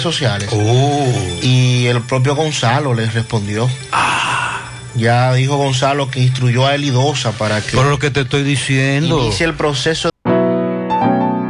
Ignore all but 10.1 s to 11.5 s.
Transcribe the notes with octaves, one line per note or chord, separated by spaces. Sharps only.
B2 F#3 B3 E4
A5
B2 F#3 A3 C#4 G5
A5